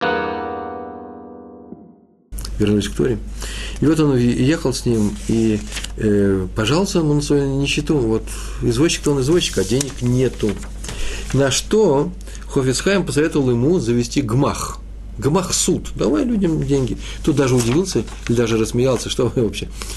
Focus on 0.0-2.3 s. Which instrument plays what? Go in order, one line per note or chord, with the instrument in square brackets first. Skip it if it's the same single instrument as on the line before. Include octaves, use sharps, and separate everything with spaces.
[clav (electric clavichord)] E2 G2 A#3 B3 F#5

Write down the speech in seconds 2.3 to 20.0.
вернулись к Торе. И вот он ехал с ним, и э, пожаловался ему на свою нищету. Вот извозчик-то он извозчик, а денег нету. На что Хофицхайм посоветовал ему завести гмах. Гмах суд. Давай людям деньги. Тут даже удивился или даже рассмеялся, что вы вообще,